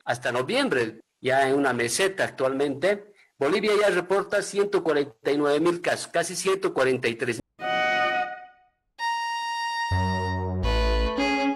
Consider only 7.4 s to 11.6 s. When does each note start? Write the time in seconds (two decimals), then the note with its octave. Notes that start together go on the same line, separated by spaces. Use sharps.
7.62 D#5 F#5
9.00 A#5
9.91 F#2
10.63 A1 A3 B4
11.18 C#4 G#4